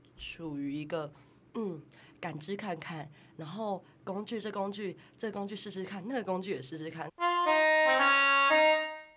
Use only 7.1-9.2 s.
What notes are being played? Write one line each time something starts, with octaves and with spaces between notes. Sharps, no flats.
F4
D#4
C4
C#4
D#4